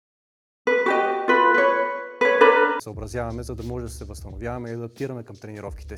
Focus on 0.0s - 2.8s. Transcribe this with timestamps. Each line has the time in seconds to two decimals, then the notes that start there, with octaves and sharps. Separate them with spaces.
0.67 B4
0.86 F#4 G4 D#5
1.28 F4 B4
1.54 B4 C#5
2.21 B4 C#5
2.41 D4 A#4 B4 B5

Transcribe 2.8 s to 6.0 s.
съобразяваме, за да може да се възстановяваме и адаптираме към тренировките